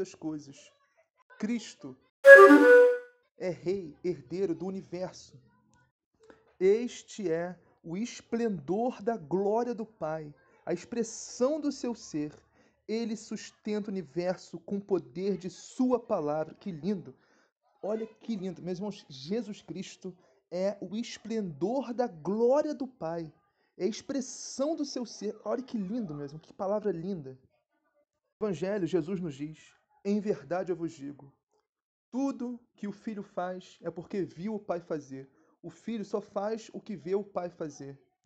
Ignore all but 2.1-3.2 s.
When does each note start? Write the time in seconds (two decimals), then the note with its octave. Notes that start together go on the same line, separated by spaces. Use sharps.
2.25 C#5
2.37 G4
2.48 D4
2.60 B4